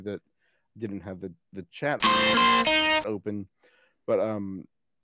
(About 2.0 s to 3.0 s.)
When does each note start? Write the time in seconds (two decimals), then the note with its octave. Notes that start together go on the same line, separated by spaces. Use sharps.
2.04 A2 C5
2.34 A#3 C5
2.67 D#4